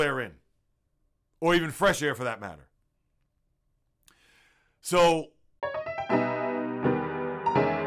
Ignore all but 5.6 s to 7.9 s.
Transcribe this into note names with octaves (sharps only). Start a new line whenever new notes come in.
C#5
D#5
E5
G5
B2 G3 B3 D#4 E5 G#5
E2 D#3 G3 B3
A#5
E2 D#3 G#3 C#4 E5 G#5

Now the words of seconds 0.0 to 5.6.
air in, or even fresh air for that matter. So,